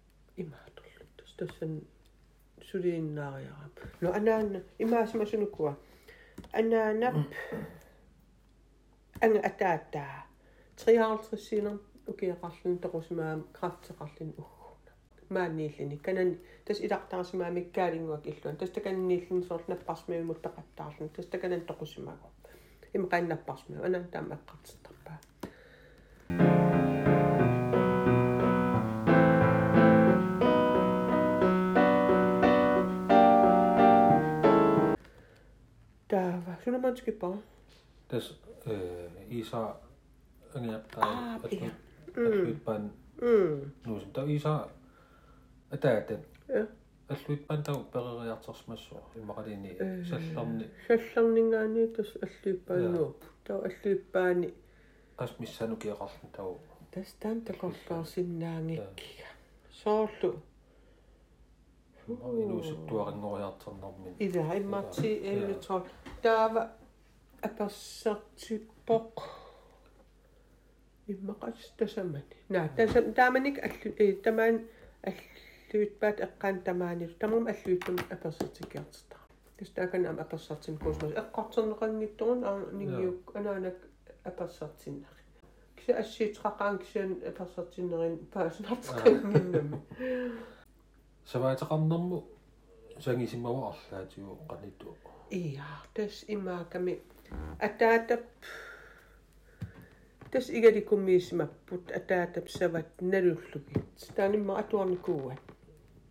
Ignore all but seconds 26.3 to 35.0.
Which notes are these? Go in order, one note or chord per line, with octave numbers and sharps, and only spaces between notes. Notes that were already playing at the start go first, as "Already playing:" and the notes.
Already playing: F2
D3 F3 G#3
F2
D3 F3 G#3
B2
F#3 B3
B2
F#3 B3
A2
E3 A3 C4
A2
E3 A3 C4
F#3
B3 D#4
F#3
B3 D#4
F#3
B3 D4 F#4
F#3
B3 D4 F#4
F#3
A#3 D4 G4
F#3
A#3 D4 G4
D#3
G#3 C#4 E4 A4
D#3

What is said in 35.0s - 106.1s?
таава сунаманскиппаа tas isa Ah, angiattaa pia. alluippan м nuusum ta isa ataatan я аллуиппан тау перериартерсмассуа иммақалини салларни салларнингаани тас аллуиппааннууп тау аллуиппаани qas missanu kiaqarlun tau тас таам такорлуарсиннаангиккига соорлу инууситтуарингориартернэрмин ила иммарти эллутрол таава аперсертиппоқ иммақас тасамани наа тасам тааманик аллу э тамаан аллуитпаат эққаан тамаанил тамам аллуиттум Kestääkö nämä passatsin kosmos? Katson rangittuun, niin ju enää epäsatsin. Kse ässi trakkaan ksen epäsatsin näin pääsin hatsakaan Sä väitä kannammu sängisimme vaalla, että juu kannittu. Iya, tässä imaa imäkämi. Ätäätä tässä ikäli kummiisimme, mutta ätäätä sävät neryllukit. Sitä on imä atuan kuuen.